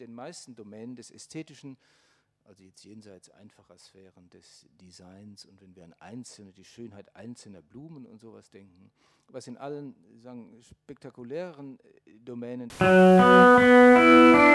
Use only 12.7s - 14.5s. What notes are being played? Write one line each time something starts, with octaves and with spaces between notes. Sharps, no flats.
F#3
B3
B3
E4
D4